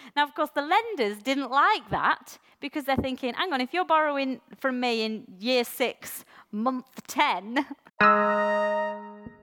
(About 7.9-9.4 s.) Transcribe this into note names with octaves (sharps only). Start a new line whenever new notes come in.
G#3 D#5 A#5 D#6 E6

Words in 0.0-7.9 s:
Now, of course, the lenders didn't like that because they're thinking, hang on, if you're borrowing from me in year six, month 10,